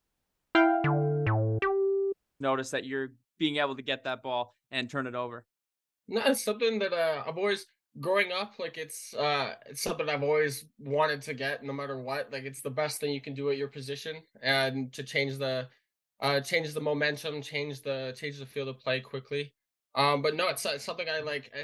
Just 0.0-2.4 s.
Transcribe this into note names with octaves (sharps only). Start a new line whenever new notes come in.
E4 F5 G5
D3
A2
G4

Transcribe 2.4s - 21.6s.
notice that you're being able to get that ball and turn it over? No, it's something that uh, I've always growing up like it's uh it's something I've always wanted to get no matter what. Like it's the best thing you can do at your position and to change the uh, changes the momentum, change the changes the field of play quickly. Um, but no, it's, it's something I like,